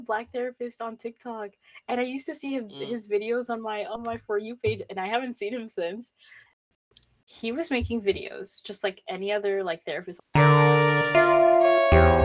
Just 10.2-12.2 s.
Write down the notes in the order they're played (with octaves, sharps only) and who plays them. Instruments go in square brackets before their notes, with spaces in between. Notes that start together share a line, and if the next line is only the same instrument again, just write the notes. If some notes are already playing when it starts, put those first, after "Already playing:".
[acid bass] D3 [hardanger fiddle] A#4 D5 [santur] A#5
[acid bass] F4 [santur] E5
[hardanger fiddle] C#5
[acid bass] E2 [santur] G4 C5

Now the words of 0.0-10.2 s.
black therapist on tiktok. And i used to see him, Mm. his videos on my on my for you page and i haven't seen him since he was making videos just like any other like therapist